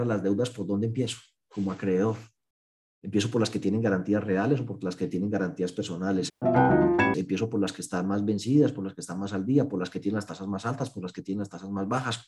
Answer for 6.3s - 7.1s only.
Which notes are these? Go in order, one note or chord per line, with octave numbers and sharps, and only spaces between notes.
B2 F3 E5
C2 B4 G5
D2 F3 D#4
F3
A1 G3 B5 G#6 C#7 E7